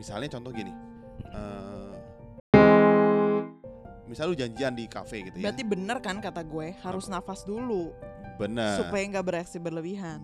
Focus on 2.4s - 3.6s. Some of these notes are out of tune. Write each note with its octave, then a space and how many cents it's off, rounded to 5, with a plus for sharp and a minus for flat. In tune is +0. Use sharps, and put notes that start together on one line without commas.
E3 +0 G#3 +0 C4 +0